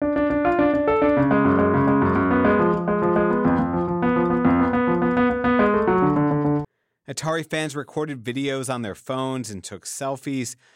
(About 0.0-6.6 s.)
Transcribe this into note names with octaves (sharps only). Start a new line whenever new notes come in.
D4
D4
D4
F4
D4
D4
A4
D4
C#3
G#3
F#2
G#3
C#3
G#3
F#2
F#2
B3
G#3
F3
F3
G#3
F3
G#3
B3
F2
F2
F3
F3
B3
F3
B3
F2
B3
B3
F3
B3
B3
B3
B3
G#3
A3
F#3
D3
D3
D3
D3